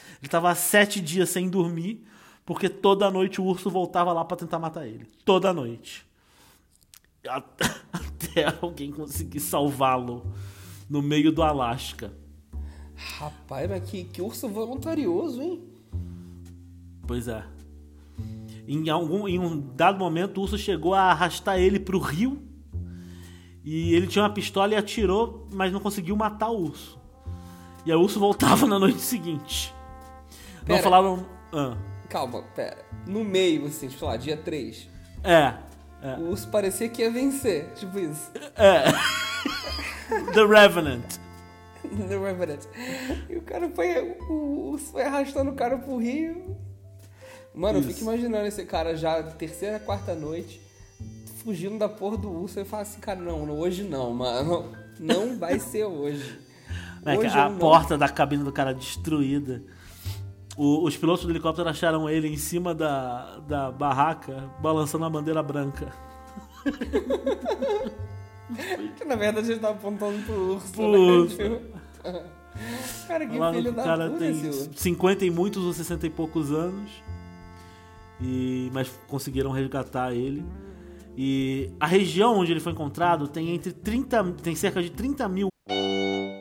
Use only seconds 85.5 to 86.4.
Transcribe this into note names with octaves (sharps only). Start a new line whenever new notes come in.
G2 F#5